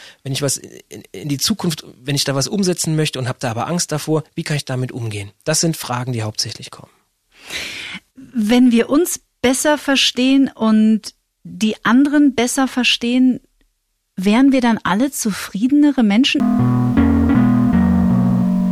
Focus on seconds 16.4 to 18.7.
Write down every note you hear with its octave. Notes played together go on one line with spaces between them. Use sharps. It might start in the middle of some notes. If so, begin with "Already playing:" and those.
Already playing: G#3 B3
B2
E2 A#3 C#4
C#4
B2 G#3 B3
E2 F#3 A#3
B2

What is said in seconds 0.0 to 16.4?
wenn ich was in, in die Zukunft, wenn ich da was umsetzen möchte und habe da aber Angst davor, wie kann ich damit umgehen? Das sind Fragen, die hauptsächlich kommen. Wenn wir uns besser verstehen und die anderen besser verstehen, wären wir dann alle zufriedenere Menschen?